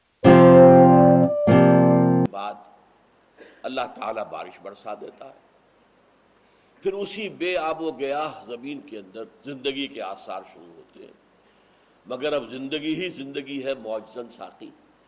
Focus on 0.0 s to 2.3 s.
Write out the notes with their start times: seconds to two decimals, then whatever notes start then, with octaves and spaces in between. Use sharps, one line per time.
0.24 C3 F3 C4 F4 C5
0.86 D5
1.17 D5
1.47 C3 F3 A#3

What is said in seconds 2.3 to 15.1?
بعد اللہ تعالیٰ بارش برسا دیتا ہے۔ پھر اسی بے آب و گیا زمین کے اندر زندگی کے آثار شروع ہوتے ہیں۔ مگر اب زندگی ہی زندگی ہے، معجزن ساقی۔